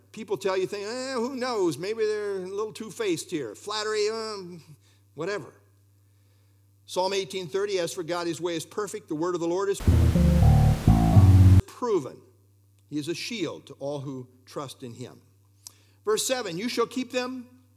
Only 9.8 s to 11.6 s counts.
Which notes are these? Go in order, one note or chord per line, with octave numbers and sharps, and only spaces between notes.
E2 A#2
D2 F3
D1
A1
F#2 A2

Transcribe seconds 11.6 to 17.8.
proven. He is a shield to all who trust in him. Verse 7, you shall keep them,